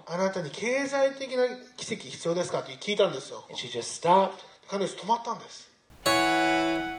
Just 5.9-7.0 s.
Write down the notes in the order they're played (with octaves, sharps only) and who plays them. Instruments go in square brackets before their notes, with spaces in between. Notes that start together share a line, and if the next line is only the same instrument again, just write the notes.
[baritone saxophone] E3 [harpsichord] C#5 [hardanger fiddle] F#5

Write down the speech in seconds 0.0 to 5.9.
あなたに経済的な奇跡必要ですかって聞いたんですよ And she just stopped. 彼女止まったんです